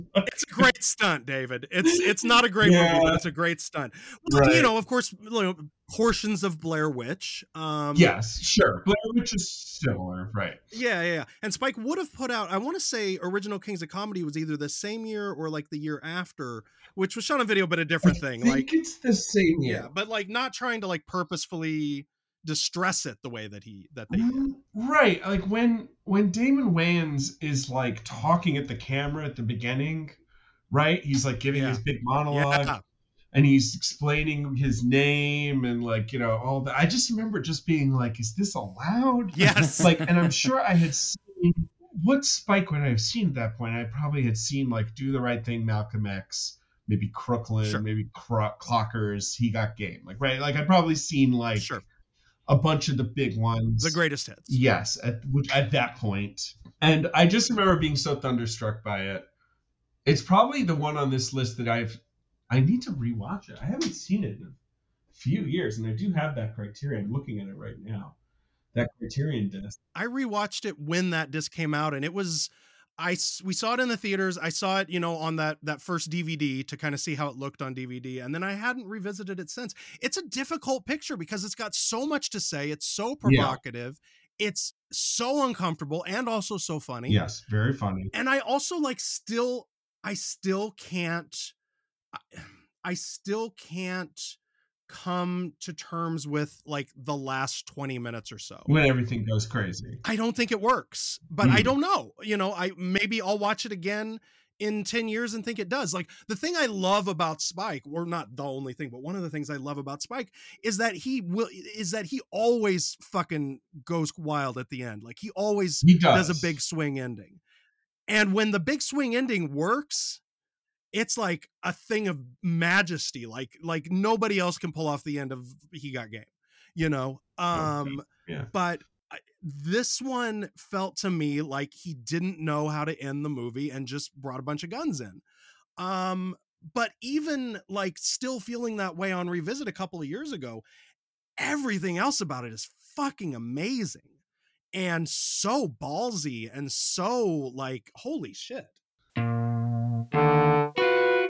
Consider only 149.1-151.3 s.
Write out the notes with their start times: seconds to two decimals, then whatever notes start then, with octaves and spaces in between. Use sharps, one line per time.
149.17 A#2
150.14 D#2 D3
150.78 F4 F#4 B4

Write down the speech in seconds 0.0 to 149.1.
It's a great stunt, David. It's it's not a great Yeah. movie, but it's a great stunt. Well, Right. You know, of course, you know, portions of Blair Witch. Um, Yes, sure. Blair Witch is similar, right? yeah, yeah, yeah. And Spike would have put out. I want to say original Kings of Comedy was either the same year or like the year after, which was shot on video, but a different I thing. think Like, it's the same year, yeah. but like not trying to like purposefully distress it the way that he that they did. Mm, Right, like when when Damon Wayans is like talking at the camera at the beginning, right? He's like giving Yeah. his big monologue Yeah, and he's explaining his name and like you know all that. I just remember just being like, "Is this allowed?" yes, like, and I'm sure I had seen what Spike would I have seen at that point? I probably had seen like Do the Right Thing, Malcolm X, maybe Crooklyn, Sure. maybe Cro- Clockers, He Got Game, like right? Like I'd probably seen like sure, a bunch of the big ones. the greatest hits. Yes, at which at that point, and I just remember being so thunderstruck by it. It's probably the one on this list that I've. I need to rewatch it. I haven't seen it in a few years, and I do have that Criterion. I'm looking at it right now. That Criterion disc. I rewatched it when that disc came out, and it was I we saw it in the theaters. I saw it, you know, on that that first DVD to kind of see how it looked on DVD, and then I hadn't revisited it since. It's a difficult picture because it's got so much to say. It's so provocative. Yeah. provocative. It's so uncomfortable and also so funny. Yes, very funny. And I also like still I still can't I, I still can't come to terms with like the last 20 minutes or so. When everything goes crazy. I don't think it works, but I Mm. don't know. You know, I maybe I'll watch it again in 10 years and think it does. Like the thing I love about Spike, or not the only thing, but one of the things I love about Spike is that he will is that he always fucking goes wild at the end. Like he always He does. does a big swing ending. And when the big swing ending works, it's like a thing of majesty. Like like nobody else can pull off the end of he got game. You know? Um Yeah. but I- this one felt to me like he didn't know how to end the movie and just brought a bunch of guns in. Um but even like still feeling that way on revisit a couple of years ago, everything else about it is fucking amazing and so ballsy and so like holy shit.